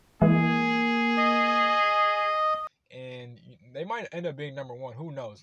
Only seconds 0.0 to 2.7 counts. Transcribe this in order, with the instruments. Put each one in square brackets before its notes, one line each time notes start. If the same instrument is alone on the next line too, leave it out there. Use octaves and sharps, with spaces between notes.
[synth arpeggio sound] E3 G#3 [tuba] A#3 [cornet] G#4
[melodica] D#5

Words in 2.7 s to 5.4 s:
and they might end up being number one. Who knows?